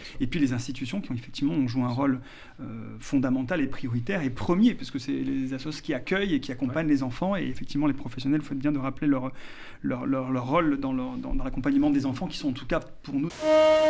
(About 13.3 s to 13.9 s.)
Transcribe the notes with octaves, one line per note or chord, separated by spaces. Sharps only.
D#4